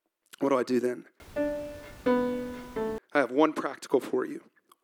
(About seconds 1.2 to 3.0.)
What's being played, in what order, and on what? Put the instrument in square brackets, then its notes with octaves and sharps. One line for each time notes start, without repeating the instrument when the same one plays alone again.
[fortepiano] D4
B3
A3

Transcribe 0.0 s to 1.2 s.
What do I do then?